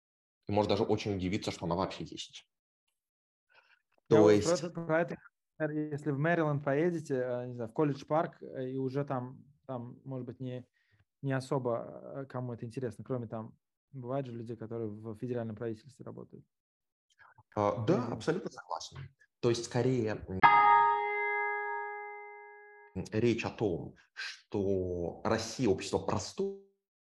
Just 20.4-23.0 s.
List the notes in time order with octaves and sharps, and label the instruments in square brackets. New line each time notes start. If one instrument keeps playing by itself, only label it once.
[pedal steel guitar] G#4 G#5 A#5 D#6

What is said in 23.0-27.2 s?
речь о том, что Россия общество простое,